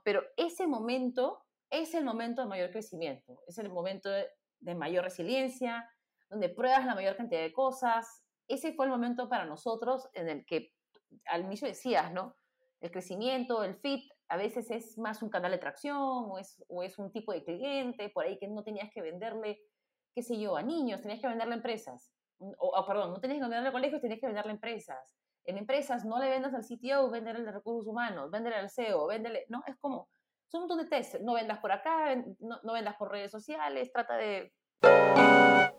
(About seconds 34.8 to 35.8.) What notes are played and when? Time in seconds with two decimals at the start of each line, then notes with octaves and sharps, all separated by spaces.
34.84 C#3 G3 A4 B4 C#5 D#5 F5
35.16 G#3 B3 C#4 F#5 G#5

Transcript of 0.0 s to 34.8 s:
Pero ese momento es el momento de mayor crecimiento, es el momento de, mayor resiliencia, donde pruebas la mayor cantidad de cosas. Ese fue el momento para nosotros en el que al inicio decías, ¿no? El crecimiento, el fit, a veces es más un canal de tracción o es, o es un tipo de cliente por ahí que no tenías que venderle, qué sé yo, a niños, tenías que venderle a empresas. O, perdón, no tenías que venderle a colegios, tenías que venderle a empresas. En empresas no le vendas al CTO, venderle de recursos humanos, venderle al CEO, venderle, ¿no? Es como, son un montón de test. No vendas por acá, no, vendas por redes sociales, trata de